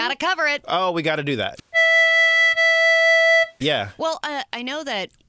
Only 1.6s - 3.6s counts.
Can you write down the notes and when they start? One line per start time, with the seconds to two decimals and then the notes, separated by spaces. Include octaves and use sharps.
1.74 E5
2.56 E5